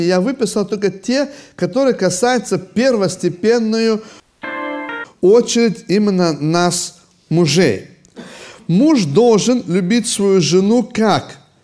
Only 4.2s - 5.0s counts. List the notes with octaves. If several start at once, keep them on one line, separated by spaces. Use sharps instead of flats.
D4 E4 C5
A#4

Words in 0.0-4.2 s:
Я выписал только те, которые касаются первостепенную